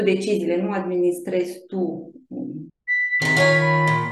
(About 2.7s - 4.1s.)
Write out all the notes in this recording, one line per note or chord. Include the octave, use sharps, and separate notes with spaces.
B6
C3 D#3 A#5 B6
D#3 F4 C#5 G#5
B5
A#2